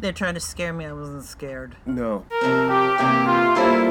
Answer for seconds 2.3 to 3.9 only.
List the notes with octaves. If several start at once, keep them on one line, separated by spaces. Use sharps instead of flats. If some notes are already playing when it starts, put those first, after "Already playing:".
Already playing: A#4
C3 F3 C4
G4
C3 E3 A#3 E4 G4
F4
G3 A#3 E4 F4 A4 C5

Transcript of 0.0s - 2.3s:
They're trying to scare me. I wasn't scared. No.